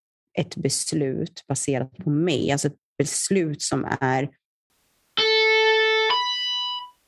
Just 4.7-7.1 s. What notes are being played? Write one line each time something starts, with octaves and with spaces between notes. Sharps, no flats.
A4
B5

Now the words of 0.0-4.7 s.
ett beslut baserat på mig? Alltså ett beslut som är